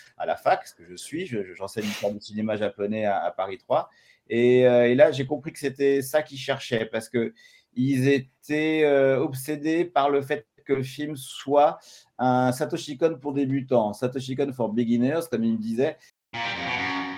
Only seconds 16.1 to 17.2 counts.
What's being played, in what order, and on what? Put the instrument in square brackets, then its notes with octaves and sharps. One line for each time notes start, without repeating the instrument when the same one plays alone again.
[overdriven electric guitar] A#2
G3
F2
B2
F#2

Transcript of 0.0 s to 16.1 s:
à la fac, ce que je suis. J'enseigne l'histoire du cinéma japonais à, Paris 3. Et, euh, et là, j'ai compris que c'était ça qu'ils cherchaient parce qu'ils étaient obsédés par le fait que le film soit un Satoshi Kon pour débutants, Satoshi Kon for beginners, comme il me disait.